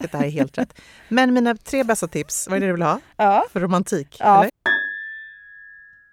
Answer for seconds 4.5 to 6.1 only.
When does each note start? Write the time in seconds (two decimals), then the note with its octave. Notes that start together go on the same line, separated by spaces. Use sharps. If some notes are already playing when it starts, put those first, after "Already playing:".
4.66 G#6 A6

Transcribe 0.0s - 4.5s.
att det här är helt rätt. Men mina tre bästa tips, vad är det du vill ha? ja. För romantik? ja eller?